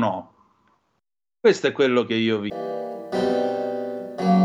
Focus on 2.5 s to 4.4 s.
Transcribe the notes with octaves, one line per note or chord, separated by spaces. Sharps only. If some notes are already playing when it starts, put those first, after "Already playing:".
Already playing: E3 G3 A#3 D#4
B2 G3 C4 D#4
C#3 F#3 A#3